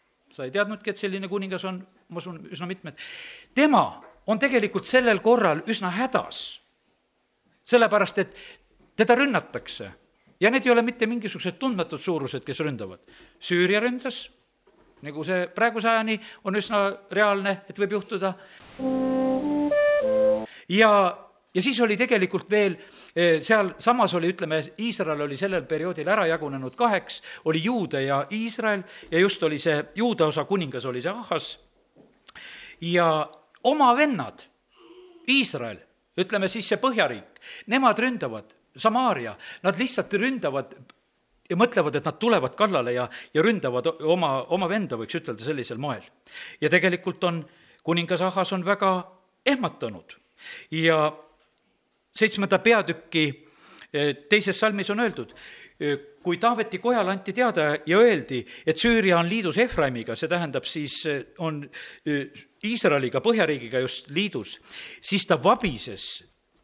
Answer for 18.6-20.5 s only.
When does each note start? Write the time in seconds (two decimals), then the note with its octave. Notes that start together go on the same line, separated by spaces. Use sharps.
18.79 D2 D3 G3 C4
19.40 D4
19.70 D5
20.01 A2 A3 C5